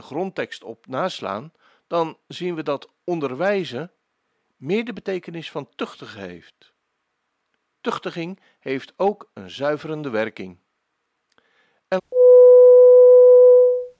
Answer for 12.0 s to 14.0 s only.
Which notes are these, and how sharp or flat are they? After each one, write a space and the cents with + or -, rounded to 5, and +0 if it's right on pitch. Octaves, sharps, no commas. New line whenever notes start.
B4 +15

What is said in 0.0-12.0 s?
grondtekst op naslaan, dan zien we dat onderwijzen meer de betekenis van tuchtigen heeft. Tuchtiging heeft ook een zuiverende werking. En